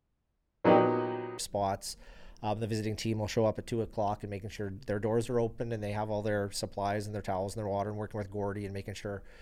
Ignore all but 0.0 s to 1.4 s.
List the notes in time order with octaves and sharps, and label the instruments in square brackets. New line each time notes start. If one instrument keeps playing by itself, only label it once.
[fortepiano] A#2 F#3 B3 D#4 G4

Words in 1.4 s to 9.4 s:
spots. Um, the visiting team will show up at two o'clock and making sure their doors are open and they have all their supplies and their towels and their water and working with Gordy and making sure